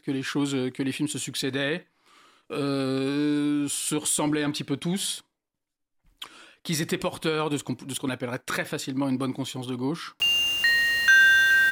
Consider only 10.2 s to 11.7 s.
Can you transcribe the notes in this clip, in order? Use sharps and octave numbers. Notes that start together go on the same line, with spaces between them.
F7
A#6
G6
G6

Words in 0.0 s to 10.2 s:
que les choses, que les films se succédaient, euh, se ressemblaient un petit peu tous, qu'ils étaient porteurs de ce qu'on appellerait très facilement une bonne conscience de gauche.